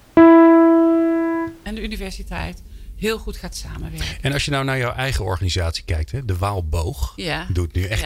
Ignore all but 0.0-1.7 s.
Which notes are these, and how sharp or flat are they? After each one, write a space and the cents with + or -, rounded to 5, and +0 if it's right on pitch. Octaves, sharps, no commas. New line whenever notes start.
E4 +5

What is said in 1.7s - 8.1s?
en de universiteit, heel goed gaat samenwerken. En als je nou naar jouw eigen organisatie kijkt, hè, de Waalboog, ja. doet nu echt ja.